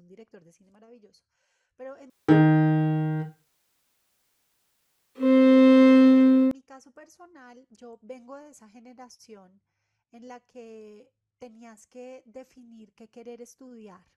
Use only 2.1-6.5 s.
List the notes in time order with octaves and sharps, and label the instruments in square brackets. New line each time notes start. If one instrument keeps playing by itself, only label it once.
[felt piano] D#3
[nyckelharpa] C4 C5